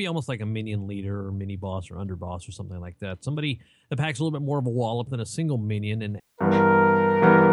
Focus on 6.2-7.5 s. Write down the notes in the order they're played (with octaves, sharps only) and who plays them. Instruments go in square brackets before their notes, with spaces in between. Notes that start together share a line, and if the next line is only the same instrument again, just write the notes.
[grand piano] G2 E3 G3 B3 [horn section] A#4
[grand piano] G2 E3 G3 B3